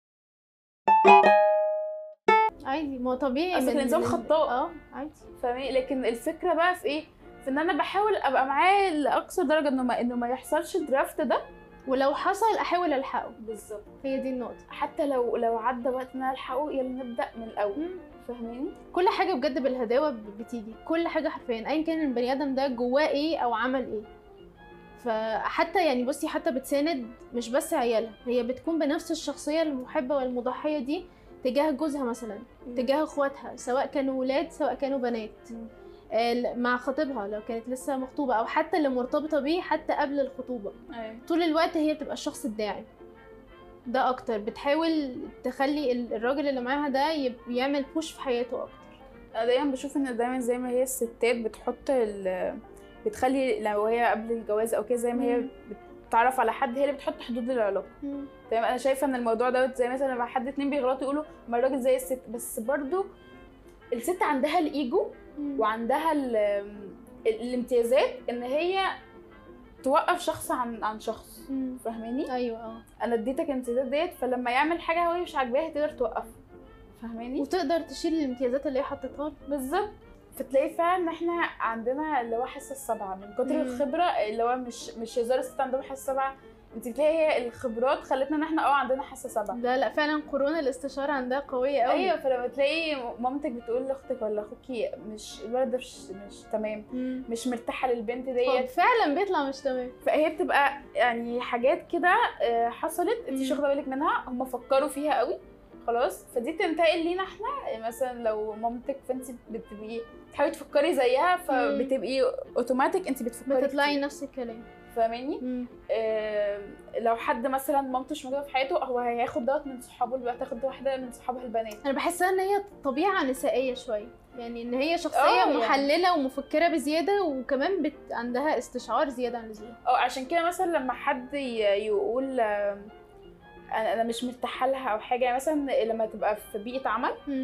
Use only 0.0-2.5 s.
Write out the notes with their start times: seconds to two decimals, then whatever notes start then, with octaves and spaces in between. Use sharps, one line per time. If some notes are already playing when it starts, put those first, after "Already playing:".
0.88 A5
1.04 G4 F5 G#5 B5
1.23 D#5 G#5
2.28 A4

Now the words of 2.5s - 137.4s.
عادي ما طبيعي من- النظام خطاء. آه عادي. فاهماني؟ لكن الفكرة بقى في إيه؟ في إن أنا بحاول أبقى معاه لأقصى درجة إنه ما إنه ما يحصلش الدرافت ده. ولو حصل أحاول ألحقه. بالظبط. هي دي النقطة. حتى لو لو عدى وقت إن أنا ألحقه يلا نبدأ من الأول. فاهماني؟ كل حاجة بجد بالهداوة بتيجي. كل حاجة حرفيا ايا كان البني آدم ده جواه إيه أو عمل إيه. فحتى يعني بصي حتى بتساند مش بس عيالها هي بتكون بنفس الشخصية المحبة والمضحية دي تجاه جوزها مثلا تجاه أخواتها سواء كانوا ولاد سواء كانوا بنات. مع خطيبها لو كانت لسه مخطوبة أو حتى اللي مرتبطة بيه حتى قبل الخطوبة. أيوه. طول الوقت هي بتبقى الشخص الداعم. ده أكتر. بتحاول تخلي ال- الراجل اللي معاها ده يعمل بوش في حياته أكتر. أنا دايما بشوف إن دايما زي ما هي الستات بتحط ال بتخلي لو هي قبل الجواز أو كده زي ما هي. بتتعرف على حد هي اللي بتحط حدود للعلاقة. تمام؟ أنا شايفة إن الموضوع دوت زي مثلا لما حد اتنين بيغلطوا يقولوا ما الراجل زي الست. بس برضو الست عندها الإيجو. وعندها ال- ال- الامتيازات إن هي توقف شخص عن عن شخص. فاهماني أيوه آه أنا اديتك الامتيازات ديت فلما يعمل حاجة هو مش عاجباها تقدر توقفه فاهماني وتقدر تشيل الامتيازات اللي هي حطيتها. بالظبط فتلاقي فعلا ان إحنا عندنا اللي هو حاسه السبعة من كتر. الخبرة اللي هو مش مش هزار الست عندهم حاسه سبعه انت بتلاقي هي الخبرات خلتنا ان إحنا آه عندنا حاسة سبعه لا لا فعلا قرون الاستشارة عندها قوية قوي. أيوه فلما تلاقي مامتك بتقول لاختك ولا أخوكي مش الولد ده مش مش تمام. مم. مش مرتاحة للبنت ديت. فعلا بيطلع مش تمام. فهي بتبقى يعني حاجات كده آه، حصلت انت مش. واخدة بالك منها هم فكروا فيها قوي خلاص. فدي تنتقل لينا إحنا. آه، مثلا لو مامتك فانت بتبقي تحاولي تفكري زيها فبتبقي اوتوماتيك انت بتفكري بتطلعي. نفس الكلام. فاهماني. آه لو حد مثلا مامته مش موجودة في حياته هو هياخد دوت من صحابه اللي تاخد واحدة من صحابها البنات أنا بحسها إن هي طبيعة نسائية شوية يعني إن هي آه، شخصيه يعني. محللة ومفكرة بزيادة وكمان بت... عندها استشعار زيادة عن اللزوم أو عشان كده مثلا لما حد يقول آه، أنا أنا مش مرتاحة لها أو حاجة يعني مثلا لما تبقى في بيئة عمل.